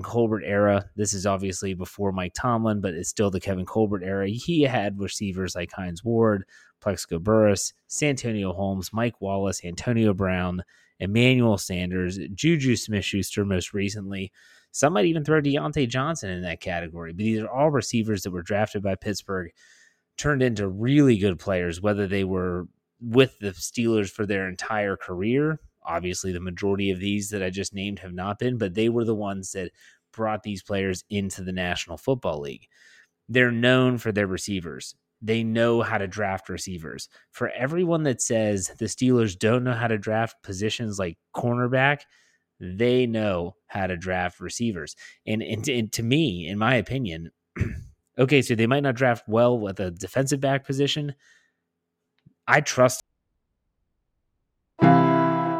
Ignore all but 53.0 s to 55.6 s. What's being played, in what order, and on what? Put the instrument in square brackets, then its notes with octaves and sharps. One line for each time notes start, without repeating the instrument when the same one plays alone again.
[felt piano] C3 E3 F5 [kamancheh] E4